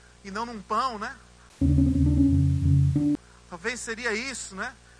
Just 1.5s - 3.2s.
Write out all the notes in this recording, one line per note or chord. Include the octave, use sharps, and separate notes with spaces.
D#2 C#3 C#4
D4
C#4
C4
D#2 C#3 C#4
D4
C#4
F2 C#3
F2 C#3
D3 D4